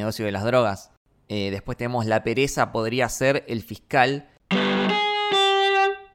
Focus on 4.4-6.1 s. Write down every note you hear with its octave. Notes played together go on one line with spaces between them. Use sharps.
G3 B3
G#4
G4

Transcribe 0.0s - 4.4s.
negocio de las drogas. Eh, después tenemos la pereza, podría ser el fiscal